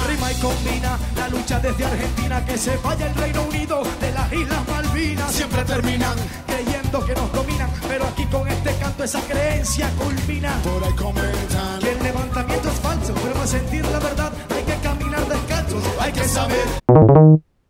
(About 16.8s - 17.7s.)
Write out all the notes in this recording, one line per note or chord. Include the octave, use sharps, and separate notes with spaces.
B2
D#3
A2
C#3
D#3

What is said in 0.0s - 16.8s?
Rima y combina la lucha desde Argentina Que se vaya el Reino Unido de las Islas Malvinas. Siempre terminan creyendo que nos dominan Pero aquí con este canto esa creencia culmina. Por ahí comentan Que el levantamiento es falso Pero para sentir la verdad hay que caminar descalzos. Hay que saber.